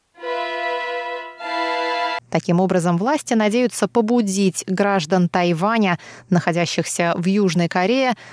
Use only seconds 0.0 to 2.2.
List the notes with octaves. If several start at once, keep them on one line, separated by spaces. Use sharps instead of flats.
F4 B4 E5
E4 B4 F5 A5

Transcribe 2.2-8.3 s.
Таким образом, власти надеются побудить граждан Тайваня, находящихся в Южной Корее,